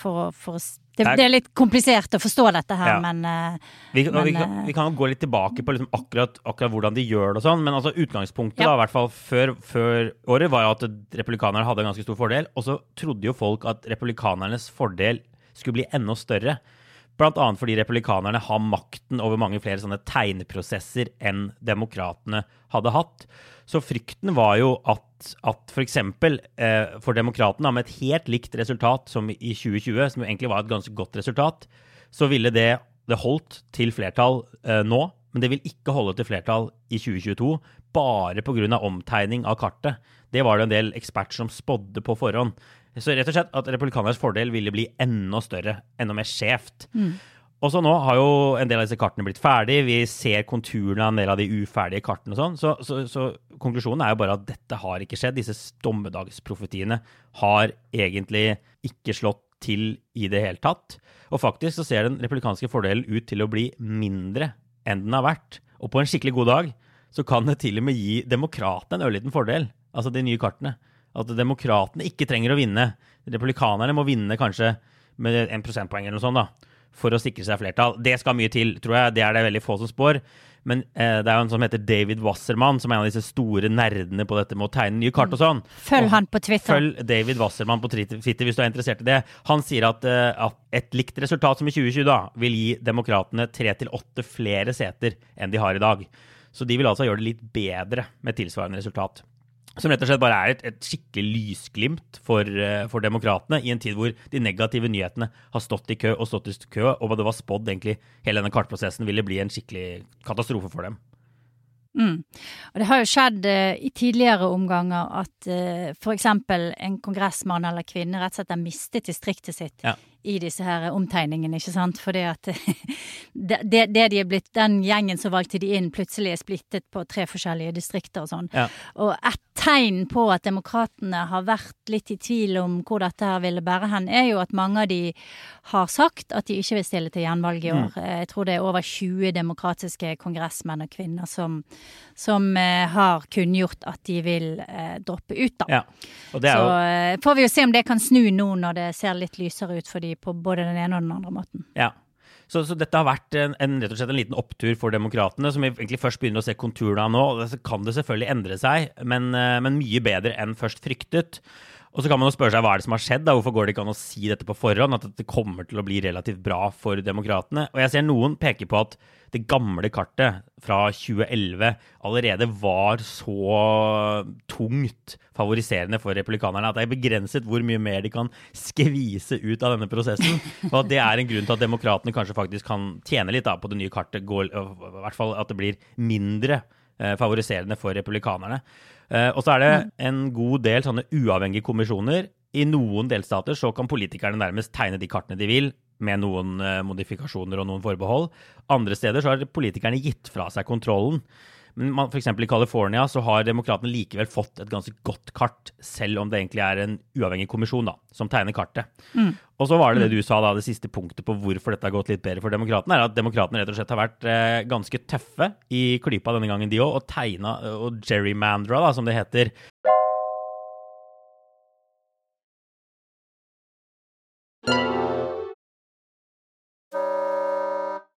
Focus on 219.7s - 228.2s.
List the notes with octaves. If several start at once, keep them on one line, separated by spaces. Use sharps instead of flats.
C5 D#5 F#5 C6
F2 B2 F#4 G4 A4 B5 F6
G3 D#4 C#5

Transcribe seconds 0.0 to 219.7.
For, for å det, det er litt komplisert å forstå dette her, Ja. men eh, Vi, men vi, kan, eh, vi kan gå litt tilbake på liksom akkurat, akkurat hvordan de gjør det og sånn, men altså utgangspunktet Ja. da, i hvert fall før, før året var jo at republikanerne hadde en ganske stor fordel, og så trodde jo folk at republikanernes fordel skulle bli enda større. Annet fordi republikanerne har makten over mange flere sånne tegneprosesser enn demokratene hadde hatt. Så frykten var jo at, at f.eks. Eh, for demokratene, med et helt likt resultat som i 2020, som jo egentlig var et ganske godt resultat, så ville det, det holdt til flertall eh, nå, men det vil ikke holde til flertall i 2022, bare pga. omtegning av kartet. Det var det en del eksperter som spådde på forhånd. Så rett og slett at republikanernes fordel ville bli enda større, enda mer skjevt. Og så nå har jo en del av disse kartene blitt ferdig, vi ser konturene av en del av de uferdige kartene og sånn, så, så, så konklusjonen er jo bare at dette har ikke skjedd. Disse dommedagsprofetiene har egentlig ikke slått til i det hele tatt. Og faktisk så ser den republikanske fordelen ut til å bli mindre enn den har vært. Og på en skikkelig god dag så kan det til og med gi demokratene en ørliten fordel, altså de nye kartene. At demokratene ikke trenger å vinne. Republikanerne må vinne kanskje med en prosentpoeng eller noe sånt, da for å sikre seg flertall. Det skal mye til, tror jeg. Det er det veldig få som spår. Men eh, det er jo en som heter David Wasserman, som er en av disse store nerdene på dette med å tegne nye kart og sånn. følg Og han på Twitter. Følg David Wasserman på Twitter hvis du er interessert i det. Han sier at, eh, at et likt resultat som i 2020 da, vil gi demokratene tre til åtte flere seter enn de har i dag. Så de vil altså gjøre det litt bedre med tilsvarende resultat. Som rett og slett bare er et, et skikkelig lysglimt for, eh, for demokratene i en tid hvor de negative nyhetene har stått i kø og stått i kø, og det var spådd egentlig hele denne kartprosessen ville bli en skikkelig katastrofe for dem. Og det har jo skjedd eh, i tidligere omganger at eh, f.eks. en kongressmann eller -kvinne rett og slett har mistet distriktet sitt Ja. i disse her omtegningene, ikke sant. Fordi at det, det, det de er blitt, den gjengen som valgte de inn, plutselig er splittet på tre forskjellige distrikter og sånn. Ja. Og ett tegn på at demokratene har vært litt i tvil om hvor dette her ville bære hen, er jo at mange av de har sagt at de ikke vil stille til gjenvalg i år. Jeg tror det er over 20 demokratiske kongressmenn og -kvinner som, som eh, har kunngjort at de vil eh, droppe ut, da. Ja. Og det er Så jo eh, får vi jo se om det kan snu nå når det ser litt lysere ut for de på både den ene og den andre måten. Ja. Så, så dette har vært en, en, rett og slett en liten opptur for demokratene, som vi egentlig først begynner å se konturene av nå. Så kan det selvfølgelig endre seg, men, eh, men mye bedre enn først fryktet. Og så kan man jo spørre seg hva er det som har skjedd, da? hvorfor går det ikke an å si dette på forhånd? At det kommer til å bli relativt bra for demokratene. Og jeg ser noen peker på at det gamle kartet fra 2011 allerede var så tungt favoriserende for republikanerne at det er begrenset hvor mye mer de kan skvise ut av denne prosessen. Og at det er en grunn til at demokratene kanskje faktisk kan tjene litt da, på det nye kartet. I hvert fall at det blir mindre eh, favoriserende for republikanerne. Eh, og så er det en god del sånne uavhengige kommisjoner. I noen delstater så kan politikerne nærmest tegne de kartene de vil, med noen eh, modifikasjoner og noen forbehold. Andre steder så har politikerne gitt fra seg kontrollen. Men man, for eksempel i California så har demokratene likevel fått et ganske godt kart, selv om det egentlig er en uavhengig kommisjon da, som tegner kartet. Og så var det det du sa da, det siste punktet på hvorfor dette har gått litt bedre for demokratene, er at demokratene rett og slett har vært eh, ganske tøffe i klypa denne gangen, de òg, og tegna, og gerrymandra, da, som det heter,